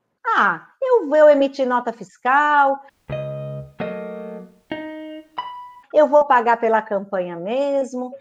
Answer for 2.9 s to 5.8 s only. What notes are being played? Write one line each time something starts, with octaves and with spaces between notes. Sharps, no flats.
C#2 D#5
F#3 A3 A#3 D#5
D#4
B5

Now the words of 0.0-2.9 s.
ah, eu vou emitir nota fiscal,